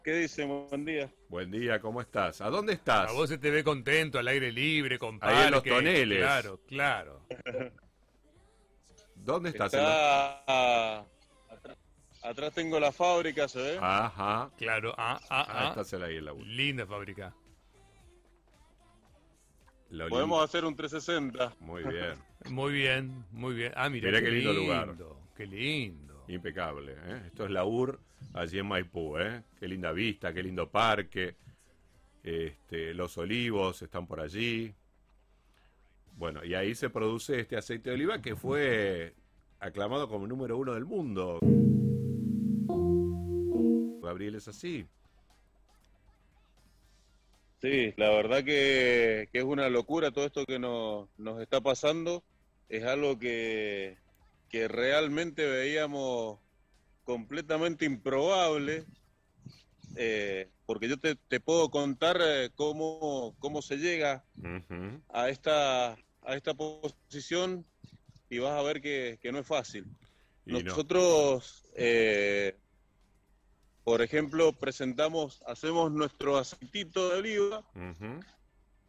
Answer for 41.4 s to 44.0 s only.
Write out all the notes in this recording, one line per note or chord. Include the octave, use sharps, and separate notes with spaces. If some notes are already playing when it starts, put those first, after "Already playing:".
G2 C3 D#3 G#3 A#3
F2 F4
A#3 E4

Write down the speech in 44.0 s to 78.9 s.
Gabriel, ¿es así? Sí, la verdad que, que es una locura todo esto que nos, nos está pasando. Es algo que, que realmente veíamos completamente improbable. eh, porque yo te, te puedo contar eh, cómo, cómo se llega a esta, a esta posición y vas a ver que, que no es fácil. Y no. Nosotros, eh, por ejemplo, presentamos, hacemos nuestro aceitito de oliva,